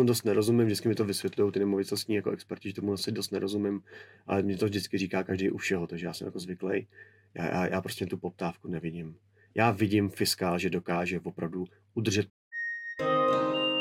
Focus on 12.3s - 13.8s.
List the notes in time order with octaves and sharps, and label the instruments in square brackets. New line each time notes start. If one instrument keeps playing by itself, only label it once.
[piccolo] A#6
[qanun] D#3 C4 C5 [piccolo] D#5
[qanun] G3 G#3 D#4
[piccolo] F7